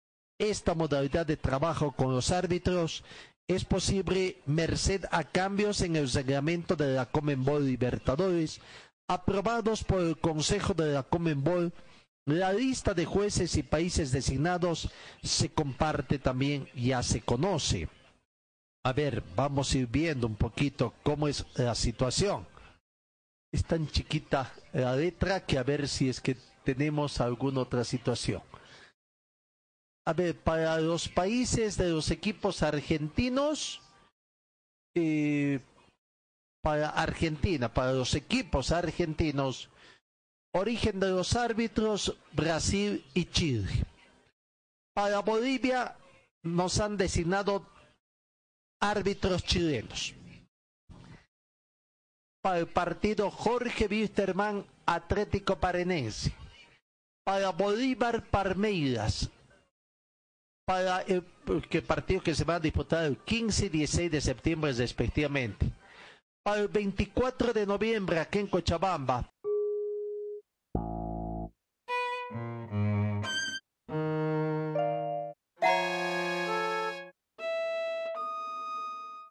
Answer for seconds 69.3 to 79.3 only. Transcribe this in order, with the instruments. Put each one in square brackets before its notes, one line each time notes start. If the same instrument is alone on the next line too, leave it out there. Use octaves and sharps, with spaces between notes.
[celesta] G#4
[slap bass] A1
[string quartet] B4
A#2
G#2
G6
[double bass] D#3
[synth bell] D5 F5
[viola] F3 [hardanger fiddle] C#5 G#5 [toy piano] E5 F#5 A#5
[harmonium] A4
[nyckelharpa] E5
D#6